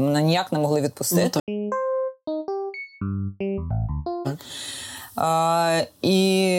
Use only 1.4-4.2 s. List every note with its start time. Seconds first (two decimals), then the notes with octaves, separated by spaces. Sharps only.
1.48 G#3
1.72 C5
2.27 D#4
2.48 G4
2.74 C#7
3.01 G2
3.40 G3
3.58 E2
3.70 A1
3.89 D2
4.06 F4